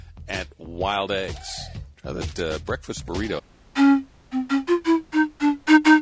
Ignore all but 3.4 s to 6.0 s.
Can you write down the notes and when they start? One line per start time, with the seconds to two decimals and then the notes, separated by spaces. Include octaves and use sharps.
3.76 C#4
4.32 C4
4.50 C#4
4.68 F4
4.86 E4
5.13 D#4
5.41 D4
5.68 D#4
5.85 D#4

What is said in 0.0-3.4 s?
at Wild Eggs. Try that uh, breakfast burrito.